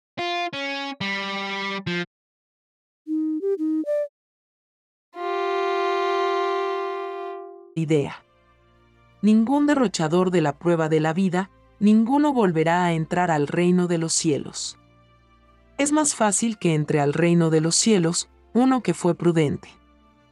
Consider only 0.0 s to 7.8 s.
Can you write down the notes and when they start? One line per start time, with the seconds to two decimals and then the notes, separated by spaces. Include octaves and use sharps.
0.19 F4
0.54 C#4
1.01 G3
1.87 F3
3.08 D#4
3.41 G4
3.59 D#4
3.86 D5
5.17 F4 G4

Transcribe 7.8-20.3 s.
idea. Ningún derrochador de la prueba de la vida, ninguno volverá a entrar al reino de los cielos. Es más fácil que entre al reino de los cielos uno que fue prudente.